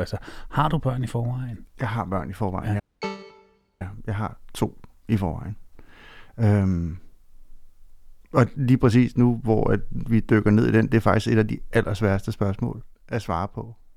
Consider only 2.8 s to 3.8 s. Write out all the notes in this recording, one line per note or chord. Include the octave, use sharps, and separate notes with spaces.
G3 A4 C#7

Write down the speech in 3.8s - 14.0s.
ja. Jeg har to i forvejen. Øhm, og lige præcis nu, hvor at vi dykker ned i den, det er faktisk et af de allersværeste spørgsmål at svare på.